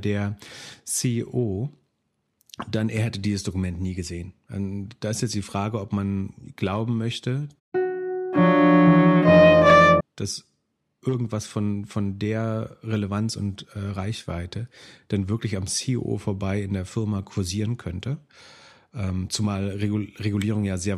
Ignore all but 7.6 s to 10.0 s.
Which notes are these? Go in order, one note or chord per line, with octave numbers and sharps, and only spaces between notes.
F#4
F3 F#3 D4
E3
F1 C5 D#5
D5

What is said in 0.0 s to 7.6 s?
der CEO, dann er hätte dieses Dokument nie gesehen. Und da ist jetzt die Frage, ob man glauben möchte,